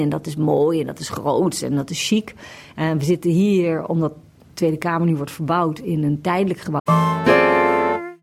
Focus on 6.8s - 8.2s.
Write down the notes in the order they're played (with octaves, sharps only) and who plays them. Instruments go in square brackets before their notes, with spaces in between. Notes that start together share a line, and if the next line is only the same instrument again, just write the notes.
[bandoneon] F#2 A3 A4 [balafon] E3 [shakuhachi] C6
[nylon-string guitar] C4 G#4 D5 [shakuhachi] F4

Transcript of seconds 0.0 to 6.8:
En dat is mooi en dat is groot en dat is chic. En we zitten hier omdat de Tweede Kamer nu wordt verbouwd in een tijdelijk gebouw.